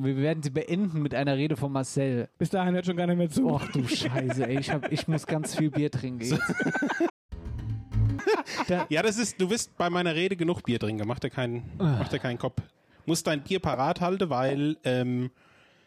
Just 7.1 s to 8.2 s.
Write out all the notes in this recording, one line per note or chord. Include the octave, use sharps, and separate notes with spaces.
E2
D1 B1
A2 D#3
C4
G#1 D2
C4 C#4